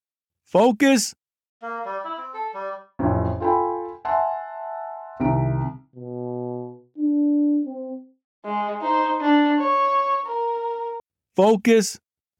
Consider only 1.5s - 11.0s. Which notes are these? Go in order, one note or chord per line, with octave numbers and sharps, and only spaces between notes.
A#3
G3
E4
C4
A4
G3
A1 F2 A2
F4 A4 G5 G#5 B5
E5 F#5 G#5 A5 C6
C2 C3 D#3 D7
B2
D4
C4
G#3
D#4 C5
D4
C#5
A#4